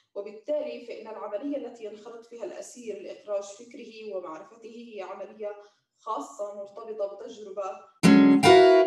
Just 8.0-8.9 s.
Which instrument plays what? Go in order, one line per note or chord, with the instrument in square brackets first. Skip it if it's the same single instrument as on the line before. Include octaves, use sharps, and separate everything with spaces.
[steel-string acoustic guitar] D3 F#3 G#3 C#4
E4 F#4 A#4 B4 F5 G5